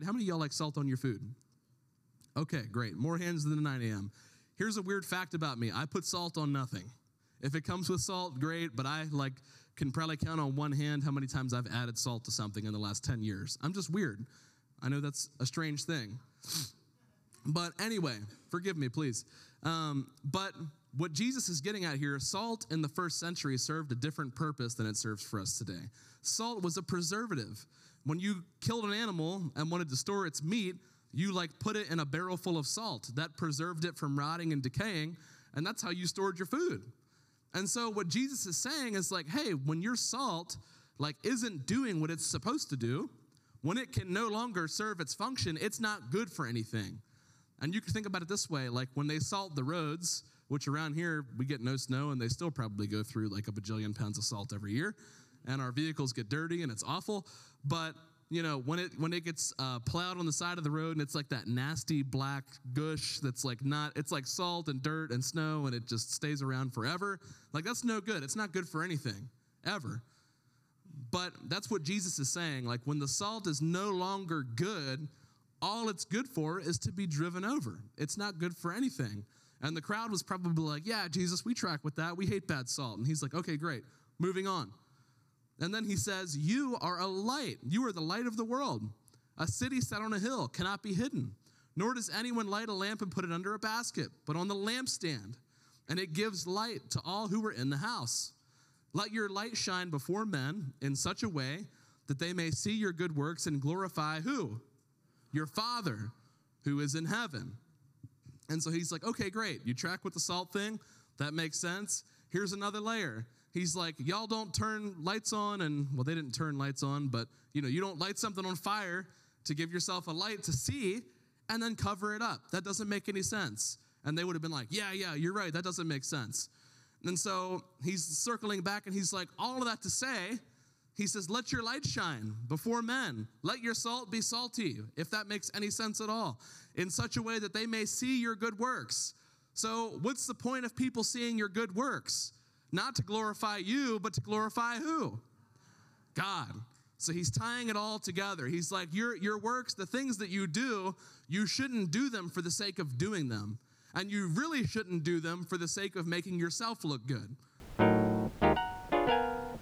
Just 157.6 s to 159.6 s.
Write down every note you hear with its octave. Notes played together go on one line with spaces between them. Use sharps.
A2 F#3 D#4 A#4
D#2 G#3 D#4 F4 G4 A#4
F#5 A#5
D4 F4 G#4 B4 C#5
B3 A#4 F5 G#5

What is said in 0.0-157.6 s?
How many y'all like salt on your food? Okay, great. More hands than 9 a.m. Here's a weird fact about me I put salt on nothing. If it comes with salt, great, but I like can probably count on one hand how many times I've added salt to something in the last 10 years. I'm just weird. I know that's a strange thing. But anyway, forgive me, please. Um, but what Jesus is getting at here, salt in the first century served a different purpose than it serves for us today. Salt was a preservative. When you killed an animal and wanted to store its meat, you like put it in a barrel full of salt. That preserved it from rotting and decaying, and that's how you stored your food. And so what Jesus is saying is like, hey, when your salt like isn't doing what it's supposed to do, when it can no longer serve its function, it's not good for anything. And you can think about it this way like when they salt the roads, which around here we get no snow and they still probably go through like a bajillion pounds of salt every year, and our vehicles get dirty and it's awful. But you know when it when it gets uh, plowed on the side of the road and it's like that nasty black gush that's like not it's like salt and dirt and snow and it just stays around forever like that's no good it's not good for anything ever but that's what jesus is saying like when the salt is no longer good all it's good for is to be driven over. It's not good for anything. And the crowd was probably like, Yeah, Jesus, we track with that. We hate bad salt. And he's like, Okay, great. Moving on. And then he says, You are a light. You are the light of the world. A city set on a hill cannot be hidden. Nor does anyone light a lamp and put it under a basket, but on the lampstand. And it gives light to all who are in the house. Let your light shine before men in such a way that they may see your good works and glorify who? your Father who is in heaven. And so he's like, okay, great. You track with the salt thing. That makes sense. Here's another layer. He's like, y'all don't turn lights on, and well, they didn't turn lights on, but you know, you don't light something on fire to give yourself a light to see and then cover it up. That doesn't make any sense. And they would have been like, yeah, yeah, you're right. That doesn't make sense. And so he's circling back and he's like, all of that to say, he says, Let your light shine before men. Let your salt be salty, if that makes any sense at all, in such a way that they may see your good works. So, what's the point of people seeing your good works? Not to glorify you, but to glorify who? God. So he's tying it all together. He's like, your, your works, the things that you do, you shouldn't do them for the sake of doing them. And you really shouldn't do them for the sake of making yourself look good.